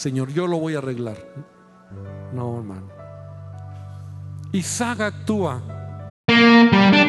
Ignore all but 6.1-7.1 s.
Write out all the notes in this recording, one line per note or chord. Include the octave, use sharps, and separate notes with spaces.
A#3
G3
D4